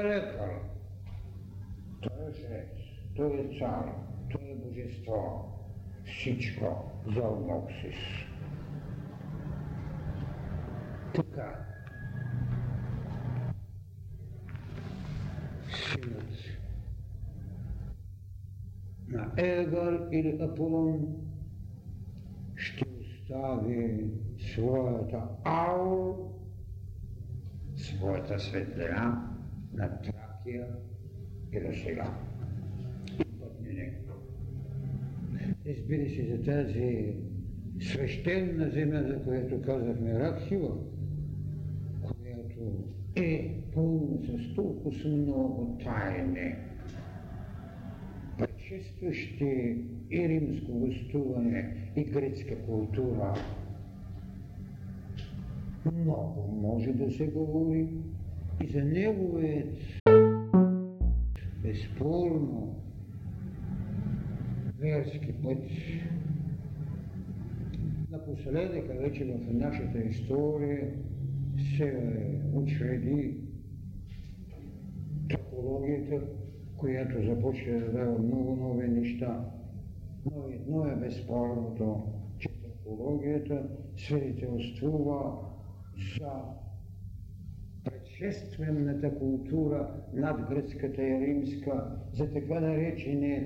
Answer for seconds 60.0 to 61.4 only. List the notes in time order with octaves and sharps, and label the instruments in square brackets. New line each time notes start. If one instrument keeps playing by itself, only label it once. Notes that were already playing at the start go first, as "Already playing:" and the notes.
[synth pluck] A2 A4
F#3
A#1